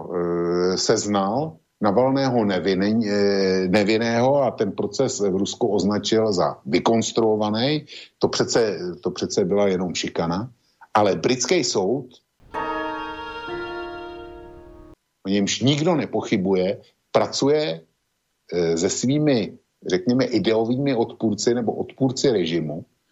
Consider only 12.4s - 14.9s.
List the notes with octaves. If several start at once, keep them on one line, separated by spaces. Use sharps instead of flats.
D#4 A4 A#4 C#5 G#5 A#5
F4 A6 B6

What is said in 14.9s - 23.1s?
o němž nikdo nepochybuje, pracuje eh, se svými, řekněme, ideovými odpůrci nebo odpůrci režimu,